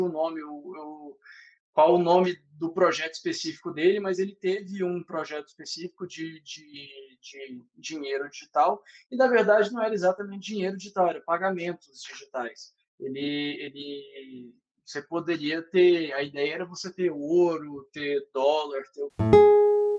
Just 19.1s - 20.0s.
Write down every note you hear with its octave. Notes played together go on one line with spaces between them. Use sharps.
A2
G#4